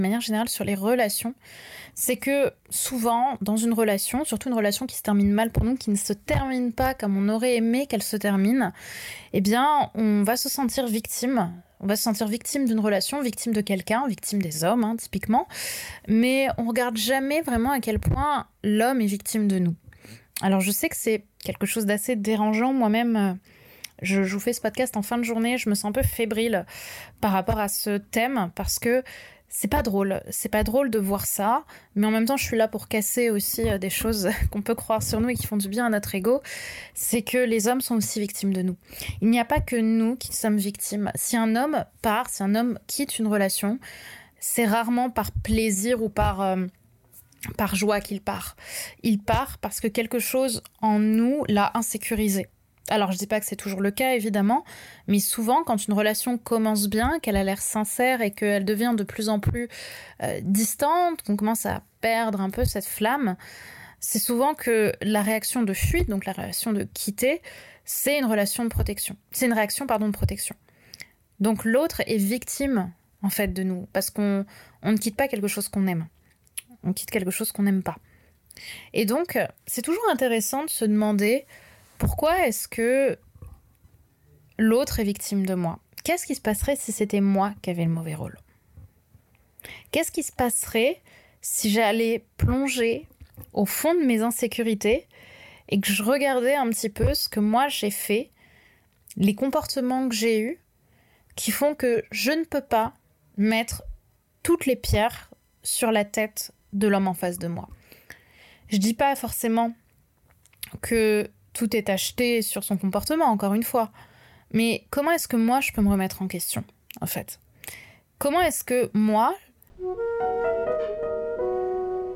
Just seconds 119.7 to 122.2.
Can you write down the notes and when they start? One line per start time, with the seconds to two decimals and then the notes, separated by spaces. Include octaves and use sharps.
119.79 F#4
119.96 A#4
120.20 F#5
120.44 E5
120.67 B4 D#5
120.77 A#4
120.87 G#4
120.96 A#4
121.03 D#5
121.38 F#4 B4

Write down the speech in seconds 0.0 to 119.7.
manière générale sur les relations. C'est que souvent, dans une relation, surtout une relation qui se termine mal pour nous, qui ne se termine pas comme on aurait aimé qu'elle se termine, eh bien, on va se sentir victime. On va se sentir victime d'une relation, victime de quelqu'un, victime des hommes, hein, typiquement. Mais on regarde jamais vraiment à quel point l'homme est victime de nous. Alors, je sais que c'est quelque chose d'assez dérangeant. Moi-même, euh, je, vous fais ce podcast en fin de journée, je me sens un peu fébrile par rapport à ce thème parce que c'est pas drôle, c'est pas drôle de voir ça, mais en même temps je suis là pour casser aussi euh, des choses qu'on peut croire sur nous et qui font du bien à notre ego, c'est que les hommes sont aussi victimes de nous. Il n'y a pas que nous qui sommes victimes. Si un homme part, si un homme quitte une relation, c'est rarement par plaisir ou par... Euh, par joie qu'il part. Il part parce que quelque chose en nous l'a insécurisé. Alors je dis pas que c'est toujours le cas évidemment, mais souvent quand une relation commence bien, qu'elle a l'air sincère et qu'elle devient de plus en plus euh, distante, qu'on commence à perdre un peu cette flamme, c'est souvent que la réaction de fuite, donc la réaction de quitter, c'est une relation de protection. C'est une réaction pardon de protection. Donc l'autre est victime en fait de nous parce qu'on on ne quitte pas quelque chose qu'on aime. On quitte quelque chose qu'on n'aime pas. Et donc c'est toujours intéressant de se demander pourquoi est-ce que l'autre est victime de moi? Qu'est-ce qui se passerait si c'était moi qui avais le mauvais rôle? Qu'est-ce qui se passerait si j'allais plonger au fond de mes insécurités et que je regardais un petit peu ce que moi j'ai fait, les comportements que j'ai eus, qui font que je ne peux pas mettre toutes les pierres sur la tête de l'homme en face de moi? Je dis pas forcément que tout est acheté sur son comportement, encore une fois. Mais comment est-ce que moi, je peux me remettre en question, en fait? Comment est-ce que moi,